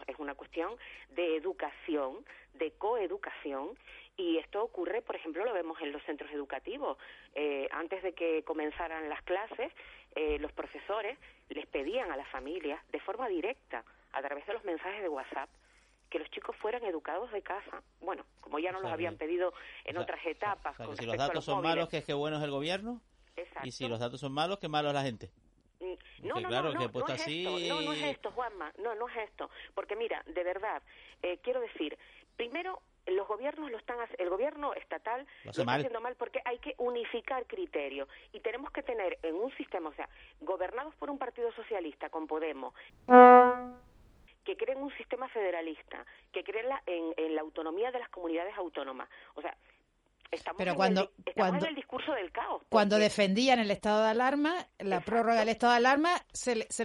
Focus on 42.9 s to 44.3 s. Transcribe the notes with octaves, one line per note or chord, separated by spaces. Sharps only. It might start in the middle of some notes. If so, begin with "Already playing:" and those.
B3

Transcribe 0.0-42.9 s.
Es una cuestión de educación, de coeducación, y esto ocurre, por ejemplo, lo vemos en los centros educativos. Eh, antes de que comenzaran las clases, eh, los profesores les pedían a las familias, de forma directa, a través de los mensajes de WhatsApp, que los chicos fueran educados de casa. Bueno, como ya no O sea, los habían pedido en o sea, otras etapas. O sea, con si los datos son móviles. malos, que es que bueno es el gobierno. Exacto. Y si los datos son malos, que malo es la gente. Mm, No, no, claro, no, que no es así- esto, no, no es esto, Juanma, no, no es esto. Porque mira, de verdad, eh, quiero decir, primero, los gobiernos lo están el gobierno estatal Lo está haciendo mal porque hay que unificar criterios y tenemos que tener en un sistema, o sea, gobernados por un partido socialista con Podemos,